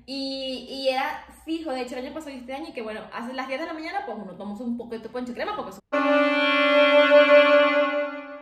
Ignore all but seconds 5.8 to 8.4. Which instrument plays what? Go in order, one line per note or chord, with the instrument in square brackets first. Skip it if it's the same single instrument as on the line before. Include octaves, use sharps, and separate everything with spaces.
[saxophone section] C#4 D4